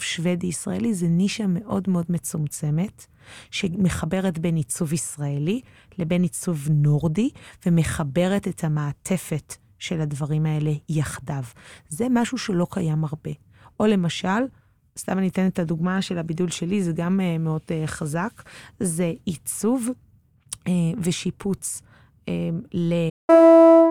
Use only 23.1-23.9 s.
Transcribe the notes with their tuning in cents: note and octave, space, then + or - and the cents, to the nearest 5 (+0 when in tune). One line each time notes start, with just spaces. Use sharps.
E4 +0